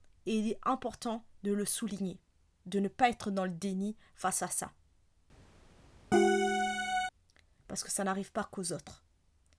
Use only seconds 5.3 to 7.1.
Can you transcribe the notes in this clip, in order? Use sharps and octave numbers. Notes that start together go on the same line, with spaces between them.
G#3 F4 G4 F#5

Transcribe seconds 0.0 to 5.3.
Et il est important de le souligner, de ne pas être dans le déni face à ça.